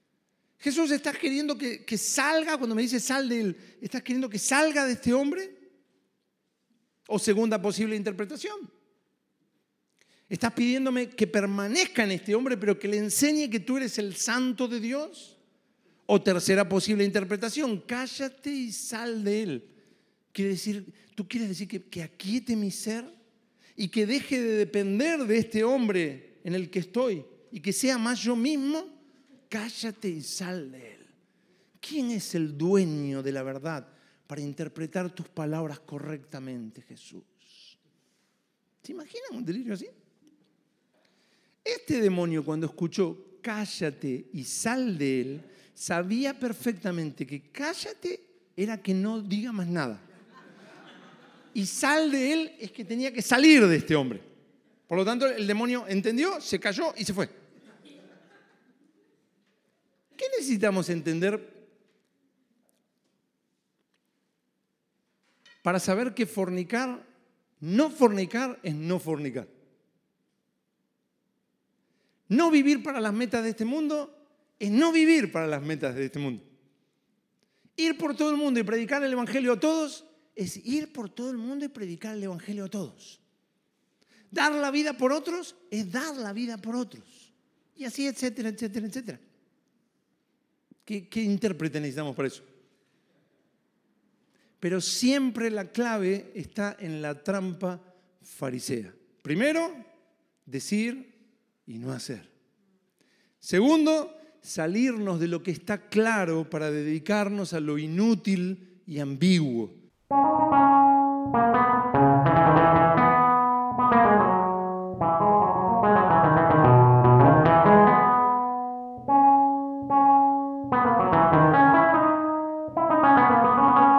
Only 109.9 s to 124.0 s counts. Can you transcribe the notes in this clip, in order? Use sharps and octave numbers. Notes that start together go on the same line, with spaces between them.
C#4
D#4
D#4
C#4
A#3
B3
C#3
E3
E3
D#3
E3
E3
B3
B3
A#3
G#3
F#3
E3
G#3
F#3
F#3
A#3
G#3
F#3
E3
D#3
E3
D#3
B2
B2
C#3
D#3
E3
G#3
B3
C#4
C#4
B3
A#3
F#3
E3
D#3
C#4
E4
D#4
E4
D#4
C#4
B3
A#3
B3
C#4
B3
C#4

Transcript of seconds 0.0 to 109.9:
Jesús está queriendo que, que, salga, cuando me dice sal de él, ¿estás queriendo que salga de este hombre? O segunda posible interpretación. Estás pidiéndome que permanezca en este hombre, pero que le enseñe que tú eres el santo de Dios. O tercera posible interpretación, cállate y sal de él. Quiere decir, ¿Tú quieres decir que, que aquiete mi ser y que deje de depender de este hombre en el que estoy y que sea más yo mismo? Cállate y sal de él. ¿Quién es el dueño de la verdad para interpretar tus palabras correctamente, Jesús? ¿Se imaginan un delirio así? Este demonio cuando escuchó cállate y sal de él, sabía perfectamente que cállate era que no diga más nada y sal de él es que tenía que salir de este hombre. Por lo tanto, el demonio entendió, se cayó y se fue. ¿Qué necesitamos entender para saber que fornicar, no fornicar es no fornicar. No vivir para las metas de este mundo es no vivir para las metas de este mundo. Ir por todo el mundo y predicar el Evangelio a todos es ir por todo el mundo y predicar el Evangelio a todos. Dar la vida por otros es dar la vida por otros. Y así, etcétera, etcétera, etcétera. ¿Qué, qué intérprete necesitamos para eso? Pero siempre la clave está en la trampa farisea. Primero, decir y no hacer. Segundo, salirnos de lo que está claro para dedicarnos a lo inútil y ambiguo.